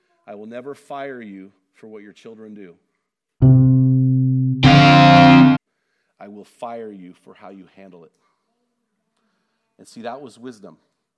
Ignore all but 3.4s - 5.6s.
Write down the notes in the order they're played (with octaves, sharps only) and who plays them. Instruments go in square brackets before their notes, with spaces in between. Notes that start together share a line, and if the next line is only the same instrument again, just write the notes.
[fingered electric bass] C3
[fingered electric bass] D3 [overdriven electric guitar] C4 F5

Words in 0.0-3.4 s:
I will never fire you for what your children do.